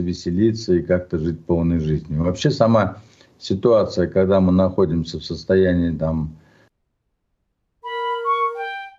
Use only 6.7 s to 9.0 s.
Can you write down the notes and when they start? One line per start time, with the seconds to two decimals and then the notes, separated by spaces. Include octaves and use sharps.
7.84 A#4 B5
8.24 C#6
8.55 G5